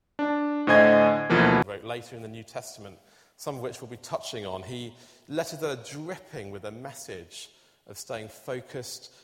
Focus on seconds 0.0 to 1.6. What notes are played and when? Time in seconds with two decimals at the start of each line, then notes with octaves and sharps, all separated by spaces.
0.19 D4
0.67 A2 D3 C5 D#5 G#5 G#6
1.30 D2 B2 E3 F3 A#3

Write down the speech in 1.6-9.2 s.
wrote later in the New Testament, some of which we'll be touching on. He letters that are dripping with a message of staying focused